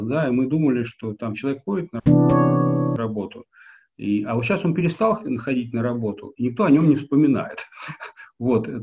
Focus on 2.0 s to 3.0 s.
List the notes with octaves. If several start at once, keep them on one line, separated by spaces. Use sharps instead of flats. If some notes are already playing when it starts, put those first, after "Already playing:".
C3 E3 B3 D4
C#5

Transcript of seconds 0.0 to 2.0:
да, и мы думали, что там человек ходит на